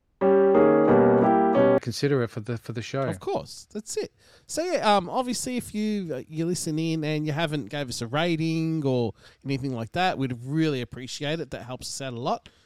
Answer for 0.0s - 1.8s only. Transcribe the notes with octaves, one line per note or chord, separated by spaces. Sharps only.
G3 C#4 G4
D#3 A#3 C#4 G#4
B2 G3 A#3 C#4
G3 A#3 E4 G4
B2 G3 C#4 G4